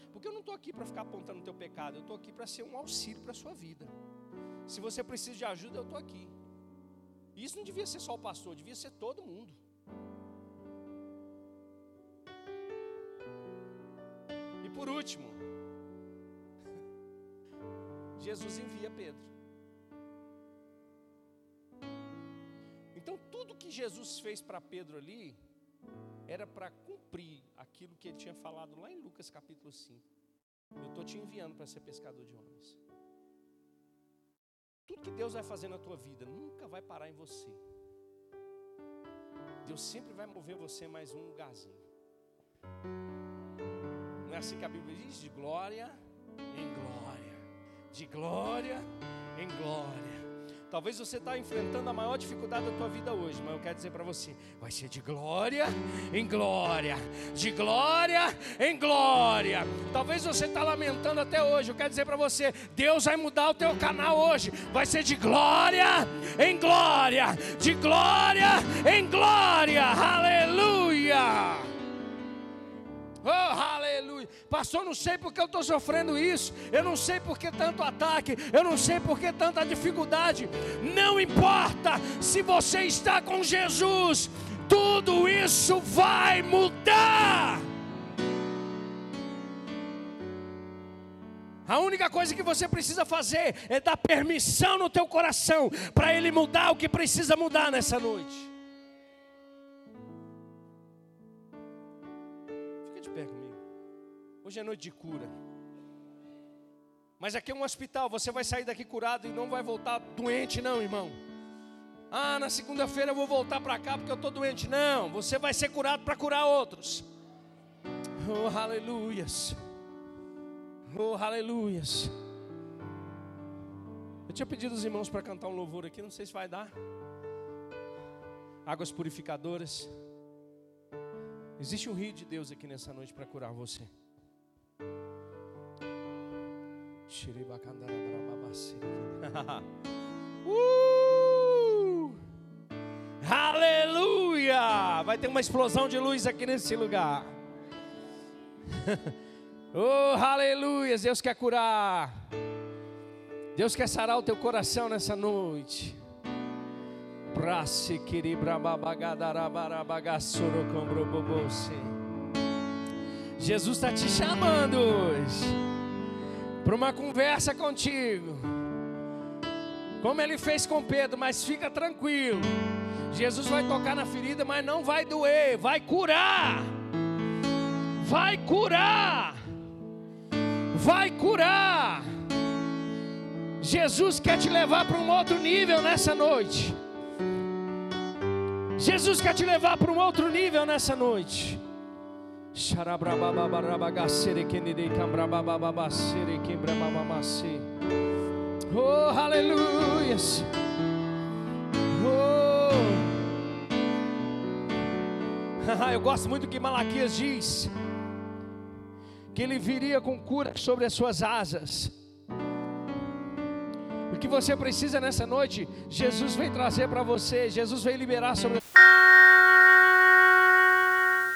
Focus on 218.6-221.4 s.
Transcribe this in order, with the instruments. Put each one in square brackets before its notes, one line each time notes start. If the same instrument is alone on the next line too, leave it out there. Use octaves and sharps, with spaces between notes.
[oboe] F#4 [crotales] F6 G6 A#6